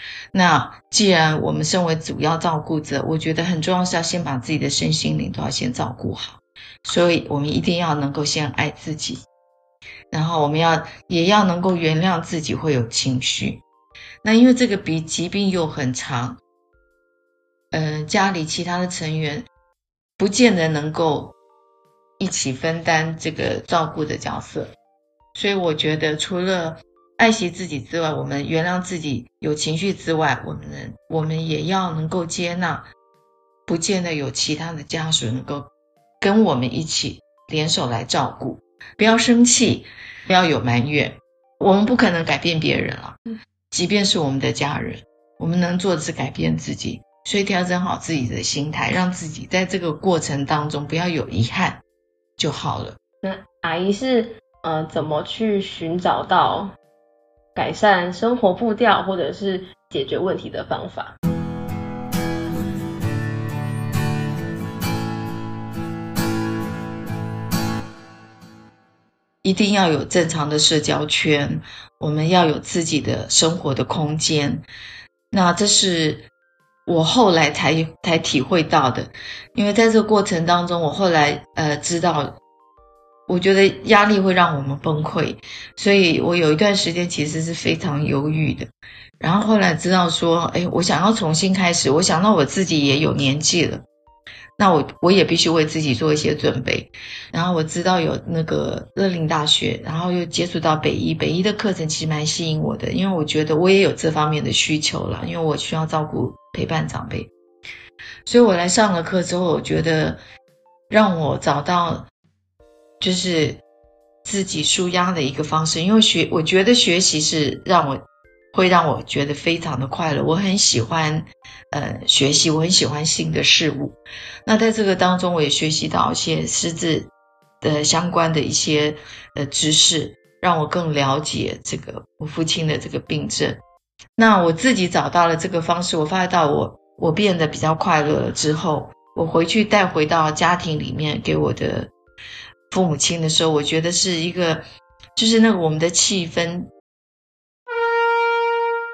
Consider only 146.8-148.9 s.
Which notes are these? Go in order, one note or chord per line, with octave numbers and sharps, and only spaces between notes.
A#4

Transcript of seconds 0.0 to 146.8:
那既然我们身为主要照顾者，我觉得很重要是要先把自己的身心灵都要先照顾好，所以我们一定要能够先爱自己。然后我们要也要能够原谅自己会有情绪，那因为这个比疾病又很长，嗯、呃，家里其他的成员不见得能够一起分担这个照顾的角色，所以我觉得除了爱惜自己之外，我们原谅自己有情绪之外，我们我们也要能够接纳，不见得有其他的家属能够跟我们一起联手来照顾。不要生气，不要有埋怨，我们不可能改变别人了。即便是我们的家人，我们能做的是改变自己，所以调整好自己的心态，让自己在这个过程当中不要有遗憾就好了。那阿姨是呃怎么去寻找到改善生活步调或者是解决问题的方法？一定要有正常的社交圈，我们要有自己的生活的空间。那这是我后来才才体会到的，因为在这个过程当中，我后来呃知道，我觉得压力会让我们崩溃，所以我有一段时间其实是非常忧郁的。然后后来知道说，哎，我想要重新开始，我想到我自己也有年纪了。那我我也必须为自己做一些准备，然后我知道有那个乐龄大学，然后又接触到北医，北医的课程其实蛮吸引我的，因为我觉得我也有这方面的需求了，因为我需要照顾陪伴长辈，所以我来上了课之后，我觉得让我找到就是自己舒压的一个方式，因为学我觉得学习是让我。会让我觉得非常的快乐，我很喜欢，呃，学习，我很喜欢新的事物。那在这个当中，我也学习到一些失智的相关的一些呃知识，让我更了解这个我父亲的这个病症。那我自己找到了这个方式，我发现到我我变得比较快乐了之后，我回去带回到家庭里面给我的父母亲的时候，我觉得是一个，就是那个我们的气氛，